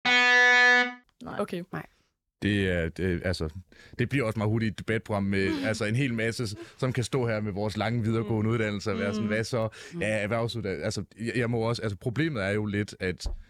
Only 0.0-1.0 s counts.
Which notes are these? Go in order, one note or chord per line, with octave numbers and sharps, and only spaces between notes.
B3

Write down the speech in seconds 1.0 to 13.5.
Nej. Okay. Det, er, det, altså, det bliver også meget hurtigt et debatprogram med altså, en hel masse, som kan stå her med vores lange videregående uddannelser og være sådan, hvad så? Ja, erhvervsuddannelse. Altså, jeg, jeg må også, altså, problemet er jo lidt, at